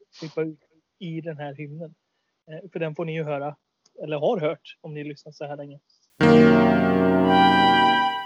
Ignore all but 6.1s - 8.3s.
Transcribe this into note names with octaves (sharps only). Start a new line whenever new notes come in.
F#2 C3 D#3 A#3
G5 B5